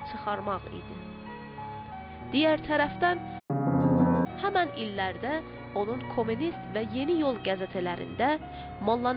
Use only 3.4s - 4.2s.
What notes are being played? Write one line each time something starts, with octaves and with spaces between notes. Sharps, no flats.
C#3
F2
F2
F2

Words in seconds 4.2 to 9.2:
həmən illərdə onun Komünist və Yeni Yol qəzetələrində Molla